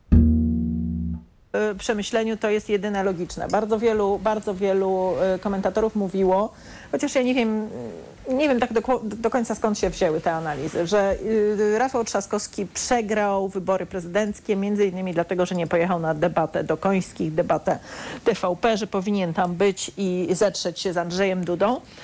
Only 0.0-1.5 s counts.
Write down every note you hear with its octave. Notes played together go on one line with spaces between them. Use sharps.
D#2 F3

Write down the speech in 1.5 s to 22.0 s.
e, przemyśleniu to jest jedyne logiczne. Bardzo wielu, bardzo wielu komentatorów mówiło, chociaż ja nie wiem, nie wiem tak do, do, końca skąd się wzięły te analizy, że y, Rafał Trzaskowski przegrał wybory prezydenckie między innymi dlatego, że nie pojechał na debatę do Końskich, debatę TVP, że powinien tam być i zetrzeć się z Andrzejem Dudą.